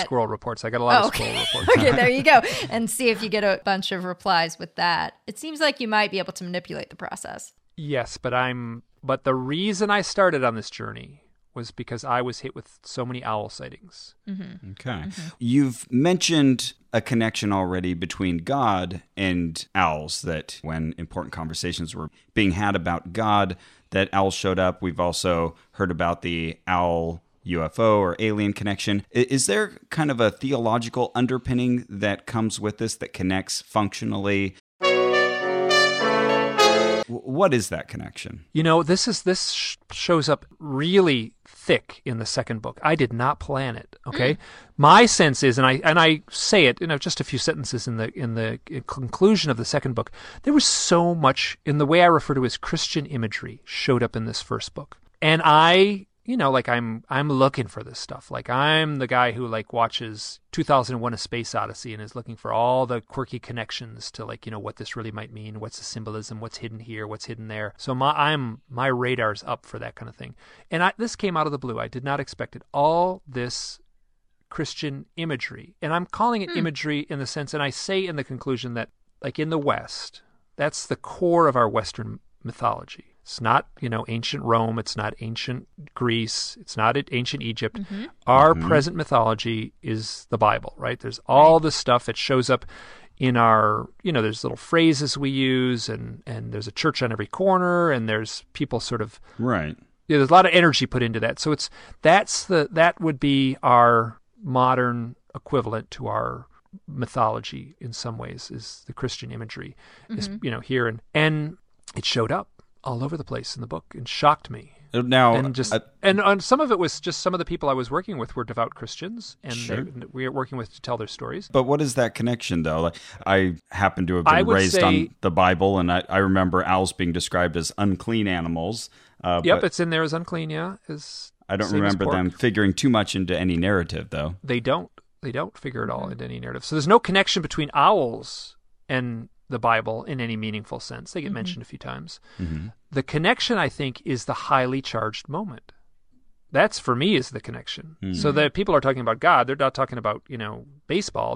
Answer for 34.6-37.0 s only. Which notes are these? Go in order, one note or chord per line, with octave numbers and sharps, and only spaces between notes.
B2 F#3 B3 C#5
D5
C#3 F#3 A#3
D5
C#3 E3 A3
C#5
A2 F3 A3 G#4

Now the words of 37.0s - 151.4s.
What is that connection? You know, this is this sh- shows up really thick in the second book. I did not plan it. Okay, mm. my sense is, and I and I say it, you know, just a few sentences in the in the conclusion of the second book. There was so much in the way I refer to as Christian imagery showed up in this first book, and I you know, like I'm I'm looking for this stuff. Like I'm the guy who like watches 2001: A Space Odyssey and is looking for all the quirky connections to like you know what this really might mean, what's the symbolism, what's hidden here, what's hidden there. So my I'm my radar's up for that kind of thing. And I, this came out of the blue. I did not expect it. All this Christian imagery, and I'm calling it hmm. imagery in the sense, and I say in the conclusion that like in the West, that's the core of our Western mythology it's not, you know, ancient Rome. It's not ancient Greece. It's not ancient Egypt. Mm-hmm. Our mm-hmm. present mythology is the Bible, right? There's all this stuff that shows up in our, you know, there's little phrases we use, and and there's a church on every corner, and there's people sort of right. Yeah, there's a lot of energy put into that. So it's that's the that would be our modern equivalent to our mythology in some ways is the Christian imagery mm-hmm. is you know here and and it showed up all over the place in the book and shocked me. Uh, now, and just and, and some of it was just some of the people I was working with were devout Christians, and sure. they, we were working with to tell their stories. But what is that connection, though? Like, I happen to have been raised say, on the Bible, and I, I, remember owls being described as unclean animals. Uh, yep, it's in there as unclean. Yeah, as I don't remember them figuring too much into any narrative, though. They don't. They don't figure it all mm-hmm. into any narrative. So there's no connection between owls and the Bible in any meaningful sense. They get mm-hmm. mentioned a few times. Mm-hmm. The connection, I think, is the highly charged moment. That's for me is the connection. Mm-hmm. So that people are talking about God, they're not talking about, you know, baseball.